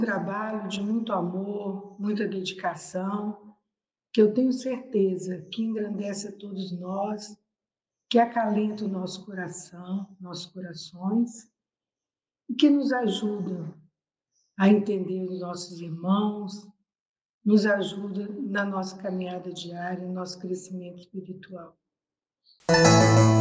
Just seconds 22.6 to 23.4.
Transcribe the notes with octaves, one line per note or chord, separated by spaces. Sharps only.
E3 A5
A2 E5 G#5
A2
A2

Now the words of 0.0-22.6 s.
trabalho de muito amor, muita dedicação, que eu tenho certeza que engrandece a todos nós, que acalenta o nosso coração, nossos corações, e que nos ajuda a entender os nossos irmãos, nos ajuda na nossa caminhada diária, no nosso crescimento espiritual.